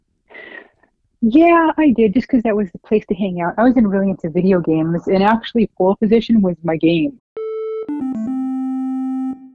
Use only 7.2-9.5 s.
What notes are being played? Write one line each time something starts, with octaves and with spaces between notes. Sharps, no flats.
A4
D4
C4
A3
C4